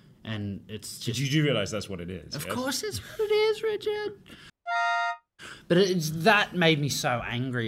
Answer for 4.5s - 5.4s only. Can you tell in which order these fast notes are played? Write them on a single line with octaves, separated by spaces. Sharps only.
F5 A#5 D#6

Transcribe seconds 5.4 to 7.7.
But it's that made me so angry.